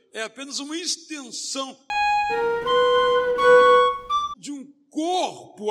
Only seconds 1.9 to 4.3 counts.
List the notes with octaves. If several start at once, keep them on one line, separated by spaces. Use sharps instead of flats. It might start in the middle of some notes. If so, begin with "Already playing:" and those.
Already playing: G#5
A#4
B4 C6
B4 C#6
D6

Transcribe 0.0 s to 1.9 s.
é apenas uma extensão